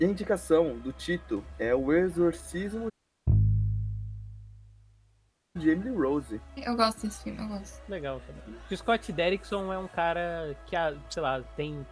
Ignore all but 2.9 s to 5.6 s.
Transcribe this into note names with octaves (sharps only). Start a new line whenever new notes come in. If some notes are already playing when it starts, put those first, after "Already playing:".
D#1 G#1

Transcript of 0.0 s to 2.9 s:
a indicação do Tito é O Exorcismo